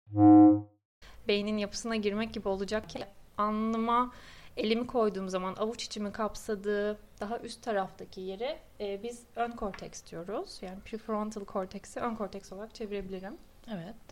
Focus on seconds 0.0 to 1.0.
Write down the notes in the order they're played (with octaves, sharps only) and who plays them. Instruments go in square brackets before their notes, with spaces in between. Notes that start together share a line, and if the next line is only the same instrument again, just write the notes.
[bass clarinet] G#2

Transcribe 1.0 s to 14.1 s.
beynin yapısına girmek gibi olacak ki alnıma elimi koyduğum zaman avuç içimi kapsadığı daha üst taraftaki yere e, biz ön korteks diyoruz. Yani prefrontal korteksi ön korteks olarak çevirebilirim. Evet.